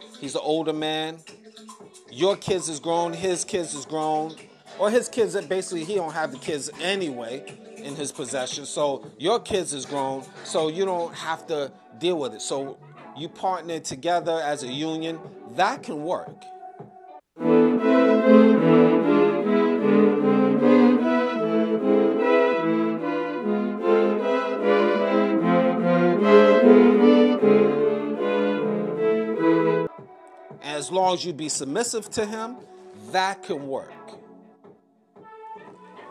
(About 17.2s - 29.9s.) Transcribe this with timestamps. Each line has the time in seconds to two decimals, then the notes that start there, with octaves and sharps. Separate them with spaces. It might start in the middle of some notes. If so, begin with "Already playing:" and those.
17.40 E3 B3 D4 A4
17.80 A3 C4 E4 B4 E5
18.20 A3 C4 G#4 C5
18.59 E3 B3 D4 A4
18.99 G#3 D4 F4 G#4
19.40 G#3 B3 E4
19.79 D3 G#3 B3 D4
20.19 D3 G#3 C4
20.59 B3 D4 G#4 C5
20.99 B3 E4 B4 E5
21.39 E3 A3 E4 A4
21.79 D3 G#3 C4 E4 G#4
22.19 C4 E4 G#4 B4 E5
22.59 E3 A3 E4
22.98 D4 F4 B4
23.39 G#3 B3 F4
23.78 G#3 C4 F4 A4
24.19 C4 G#4 B4 E5
24.59 G#3 D4 F4 B4 D5
24.99 G#3 C4 E4
25.39 F3 A3 C4
25.78 F3 B3 F4
26.18 G#3 D4 G#4 C5 E5
26.58 G#3 B3 F4 A4
26.97 B3 D4 A4 D5
27.38 D3 G#3 C4 F4 G#4
27.77 A3 D4 G#4
28.18 G#3 D4 F4 B4
28.57 D3 F3 G#3
28.97 A3 E4 A4
29.37 E3 A3 E4 G#4 B4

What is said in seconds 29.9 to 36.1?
As long as you be submissive to him, that can work.